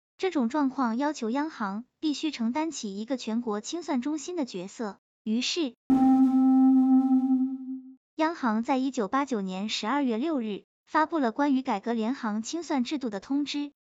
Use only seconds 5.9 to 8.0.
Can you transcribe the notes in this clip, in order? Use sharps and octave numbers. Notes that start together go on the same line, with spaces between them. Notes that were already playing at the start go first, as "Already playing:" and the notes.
Already playing: C4
C4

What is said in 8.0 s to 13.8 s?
央行在一九八九年十二月六日发布了关于改革联行清算制度的通知。